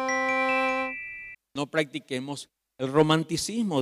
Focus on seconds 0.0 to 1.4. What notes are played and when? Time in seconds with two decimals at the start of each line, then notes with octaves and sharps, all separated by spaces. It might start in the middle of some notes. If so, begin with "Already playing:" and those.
Already playing: C4
0.09 B6
0.29 D7
0.49 E7
0.69 D7